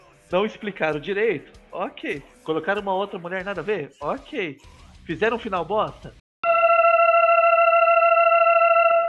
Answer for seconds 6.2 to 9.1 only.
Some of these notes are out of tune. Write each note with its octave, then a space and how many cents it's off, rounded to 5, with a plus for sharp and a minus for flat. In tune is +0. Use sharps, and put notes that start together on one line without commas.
E5 +40